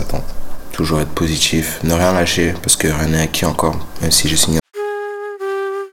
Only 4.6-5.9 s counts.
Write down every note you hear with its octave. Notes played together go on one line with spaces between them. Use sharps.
G#4
G4